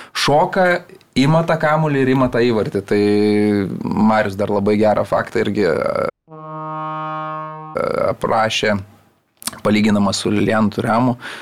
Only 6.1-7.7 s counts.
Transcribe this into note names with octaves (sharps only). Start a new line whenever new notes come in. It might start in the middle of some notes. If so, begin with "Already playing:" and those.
D#3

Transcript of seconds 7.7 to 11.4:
aprašė, palyginamas su Lilianu Turiamu,